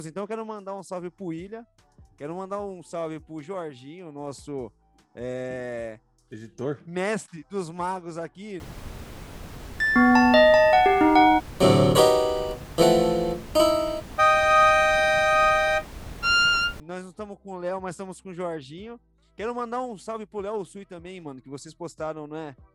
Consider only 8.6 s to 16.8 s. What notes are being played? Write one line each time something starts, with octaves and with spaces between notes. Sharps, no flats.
A6
B3
A5
D#5
A5
F#5
G4
D#4
F#5
D2 A2 C3 F#3
D#4 F#4 G4 A#4 B4 C#5
E3 F3 A3 F#5
D#4 E4
D#5 G5 D#6
F6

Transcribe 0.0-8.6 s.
Então eu quero mandar um salve pro Ilha. Quero mandar um salve pro Jorginho, nosso é, editor, mestre dos magos aqui.